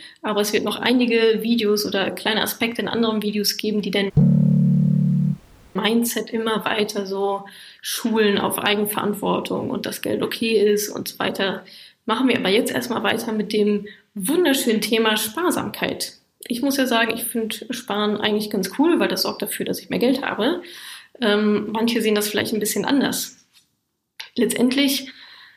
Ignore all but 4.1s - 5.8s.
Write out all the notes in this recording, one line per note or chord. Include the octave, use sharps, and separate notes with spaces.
D3 F#3 A3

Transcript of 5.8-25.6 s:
Mindset immer weiter so schulen auf Eigenverantwortung und das Geld okay ist und so weiter. Machen wir aber jetzt erstmal weiter mit dem wunderschönen Thema Sparsamkeit. Ich muss ja sagen, ich finde Sparen eigentlich ganz cool, weil das sorgt dafür, dass ich mehr Geld habe. Ähm, manche sehen das vielleicht ein bisschen anders. Letztendlich